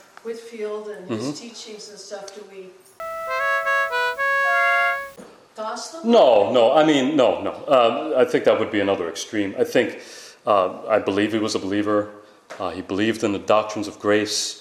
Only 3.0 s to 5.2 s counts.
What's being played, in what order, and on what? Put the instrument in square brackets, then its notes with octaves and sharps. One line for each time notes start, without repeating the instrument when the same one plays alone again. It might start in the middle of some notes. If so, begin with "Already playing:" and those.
Already playing: [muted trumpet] E5
[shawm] C5
C#5
C#5
B4
C#5
[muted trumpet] F5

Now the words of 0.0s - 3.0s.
Whitefield and his Mm-hmm. teachings and stuff? Do we